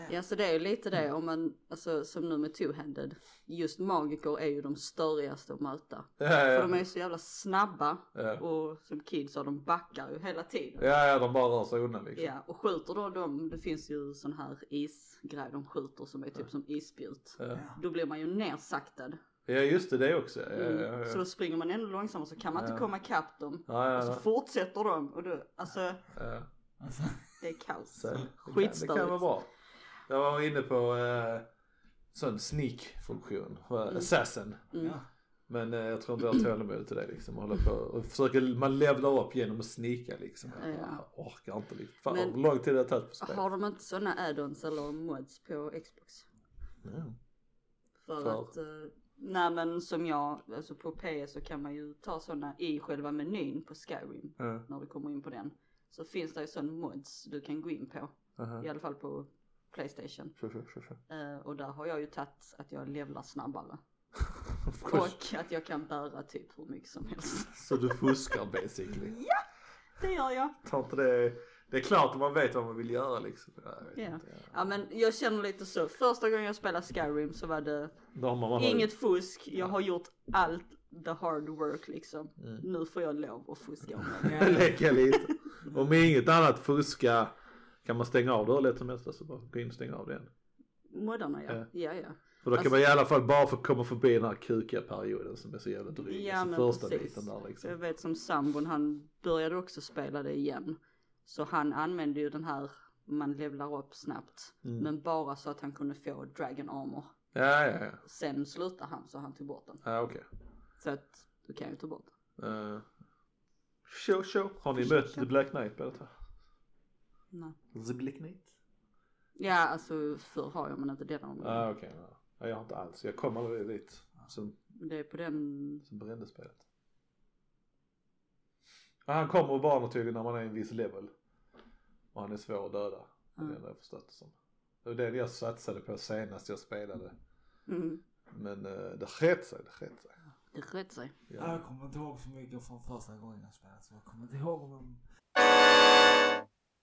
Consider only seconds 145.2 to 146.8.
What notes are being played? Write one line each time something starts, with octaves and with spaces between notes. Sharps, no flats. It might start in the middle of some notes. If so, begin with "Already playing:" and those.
G#2 B3 D4 C#5 F#5 A5